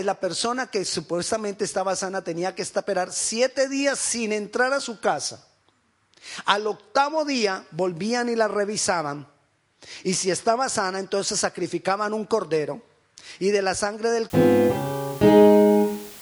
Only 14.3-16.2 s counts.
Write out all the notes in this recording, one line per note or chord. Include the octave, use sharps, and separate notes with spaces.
G#2 B3 C4 F4
C#3 G4
G#3 D#4 G#4